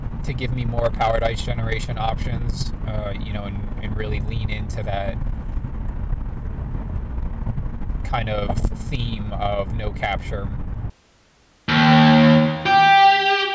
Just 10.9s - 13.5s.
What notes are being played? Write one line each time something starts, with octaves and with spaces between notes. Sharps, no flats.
D#2
G4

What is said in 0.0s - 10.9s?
to give me more power dice generation options. Uh, you know, and, and really lean into that kind of theme of no capture,